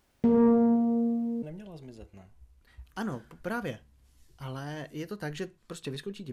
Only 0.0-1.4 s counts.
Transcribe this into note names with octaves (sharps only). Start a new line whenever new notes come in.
A#3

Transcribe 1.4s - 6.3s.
neměla zmizet, ne? Ano, právě. Ale je to tak, že prostě vyskočí ti